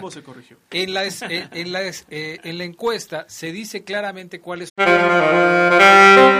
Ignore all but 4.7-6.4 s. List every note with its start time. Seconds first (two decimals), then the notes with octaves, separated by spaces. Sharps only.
4.79 G3
4.86 F3
4.98 F3
5.09 F3
5.21 D#3
5.33 F3
5.70 F3
5.79 G3
6.17 C4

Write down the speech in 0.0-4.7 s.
rumbo se corrigió. En la, es- eh, en, la es- eh, en la encuesta se dice claramente cuáles